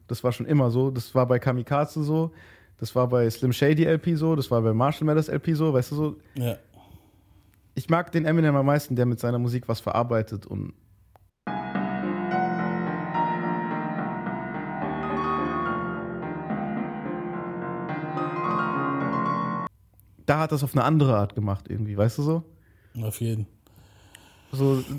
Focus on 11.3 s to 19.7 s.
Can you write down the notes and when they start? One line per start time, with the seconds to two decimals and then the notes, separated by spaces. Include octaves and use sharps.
11.47 C2 G#5
11.75 C2
12.03 F3
12.31 F1 F#5
12.58 F1
12.86 D#3
13.14 A#1 A#5
13.43 A#1
13.71 D#3
13.98 C2
14.26 C2
14.54 D#3
14.82 D#2
15.03 D#6
15.10 D#2
15.17 C#6
15.24 D#6
15.38 F3
15.45 C#6
15.66 F1 F6
15.94 F1
16.22 D#3
16.50 C#2
16.77 C#2
17.05 F3
17.33 F#1
17.61 F#1
17.89 D#3
18.17 F3 D#6
18.36 C6
18.44 F1 C#6
18.51 D#6
18.59 F6
18.73 C#3
19.00 F1 C#6
19.13 C6
19.26 F1 C#6